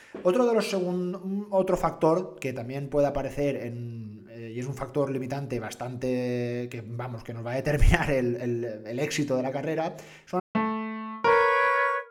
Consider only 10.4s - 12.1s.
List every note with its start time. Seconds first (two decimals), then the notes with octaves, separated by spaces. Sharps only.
10.55 A3
11.24 A#4 B4 C#5 C#6